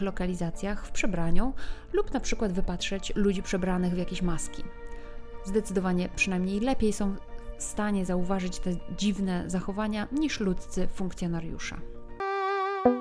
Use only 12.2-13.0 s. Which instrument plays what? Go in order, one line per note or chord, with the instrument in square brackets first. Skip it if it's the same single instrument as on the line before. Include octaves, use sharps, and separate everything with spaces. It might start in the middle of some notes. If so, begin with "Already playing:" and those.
Already playing: [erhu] G4
[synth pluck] B3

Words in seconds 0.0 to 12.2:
lokalizacjach, w przebraniu lub na przykład wypatrzeć ludzi przebranych w jakieś maski. Zdecydowanie przynajmniej lepiej są w stanie zauważyć te dziwne zachowania niż ludzcy funkcjonariusze.